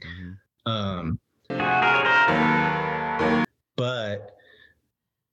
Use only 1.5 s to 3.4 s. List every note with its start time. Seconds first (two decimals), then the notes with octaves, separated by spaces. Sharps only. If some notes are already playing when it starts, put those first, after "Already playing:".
Already playing: C3 F3 A3 D4
1.60 F#4 G#4
1.82 G#4 A#4
1.94 C#5
2.05 A#4 C5
2.27 D#2 D#3 F#3 A#3 A4 B4
3.19 D#2 D#3 F#3 A#3